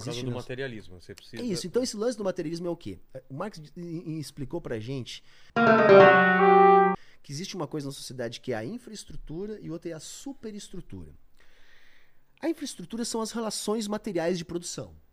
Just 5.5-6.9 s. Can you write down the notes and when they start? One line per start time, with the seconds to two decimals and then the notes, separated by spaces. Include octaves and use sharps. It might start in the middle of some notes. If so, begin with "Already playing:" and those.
5.56 A#3
5.67 A3
5.78 G#3
5.89 G3
6.00 F#3 F#4
6.40 G4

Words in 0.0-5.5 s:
causa existe do no- materialismo. Você precisa. é isso. Então, esse lance do materialismo é o quê? O Marx explicou pra gente